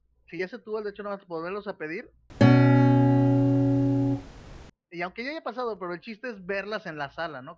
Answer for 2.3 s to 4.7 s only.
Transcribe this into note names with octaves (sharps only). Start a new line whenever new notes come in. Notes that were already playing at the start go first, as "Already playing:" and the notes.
B2 C#4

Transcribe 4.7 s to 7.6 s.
y aunque ya haya pasado, pero el chiste es verlas en la sala, ¿no?